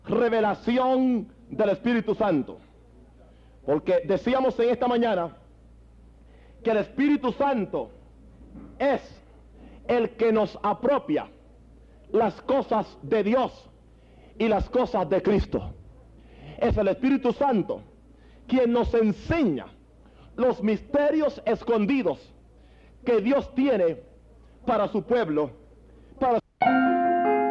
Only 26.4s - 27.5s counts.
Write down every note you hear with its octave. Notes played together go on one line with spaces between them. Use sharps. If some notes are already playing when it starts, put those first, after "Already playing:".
F#5
C4 F5
F4
F4
G#4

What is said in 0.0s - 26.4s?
revelación del Espíritu Santo. Porque decíamos en esta mañana que el Espíritu Santo es el que nos apropia las cosas de Dios y las cosas de Cristo. Es el Espíritu Santo quien nos enseña los misterios escondidos que Dios tiene para su pueblo, para